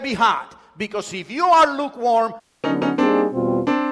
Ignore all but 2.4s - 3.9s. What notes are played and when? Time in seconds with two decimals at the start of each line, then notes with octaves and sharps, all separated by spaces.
2.64 D3 F#3 B3 C#4 D#4
2.82 C#4 D#4
2.98 G3 A#3 C4 D4 D#4 G#4
3.33 E2 B2 G3 C4 F4
3.67 C4 D4